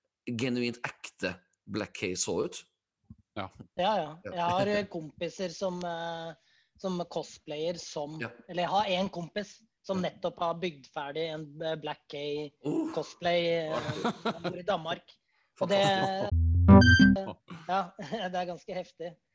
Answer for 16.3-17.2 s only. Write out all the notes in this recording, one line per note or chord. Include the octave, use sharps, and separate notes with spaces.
E2
F2
F#2 A2 G3 B3
G6
D#1 G3 C4